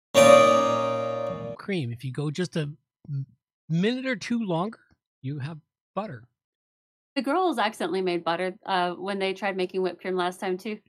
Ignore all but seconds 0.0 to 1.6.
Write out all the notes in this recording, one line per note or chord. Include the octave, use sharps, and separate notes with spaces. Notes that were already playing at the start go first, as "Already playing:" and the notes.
A#2 C#4 D#4 D5 D#6